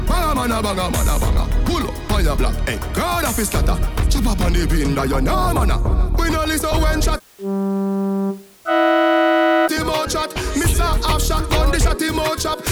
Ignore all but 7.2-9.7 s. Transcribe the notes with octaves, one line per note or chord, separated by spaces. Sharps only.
G3
E4 D#5 E5 F#5